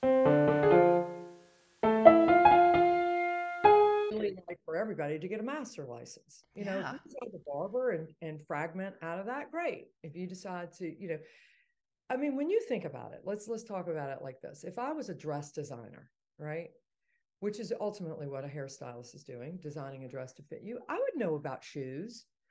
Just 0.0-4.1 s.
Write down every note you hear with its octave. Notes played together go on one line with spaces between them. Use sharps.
C4
D3 D4
D3 D4
G#4
F3 F4
A3 A4
E4 E5
F4 F5
G#5
F4 F5
F4 F5
G#4 G#5